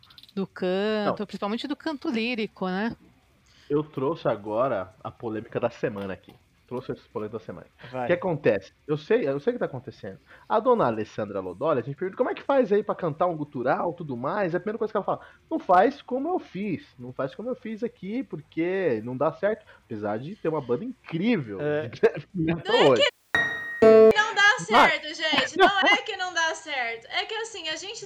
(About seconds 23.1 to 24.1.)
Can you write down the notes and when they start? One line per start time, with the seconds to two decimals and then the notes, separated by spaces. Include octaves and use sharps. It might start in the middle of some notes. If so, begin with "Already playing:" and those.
23.35 A#6
23.82 A3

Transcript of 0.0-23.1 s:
do canto, Não. principalmente do canto lírico, né? Eu trouxe agora a polêmica da semana aqui trouxe esse spoiler da semana. O que acontece? Eu sei, eu sei o que tá acontecendo. A dona Alessandra Lodoli, a gente pergunta como é que faz aí para cantar um gutural tudo mais. É a primeira coisa que ela fala: não faz como eu fiz. Não faz como eu fiz aqui, porque não dá certo. Apesar de ter uma banda incrível. É. não é que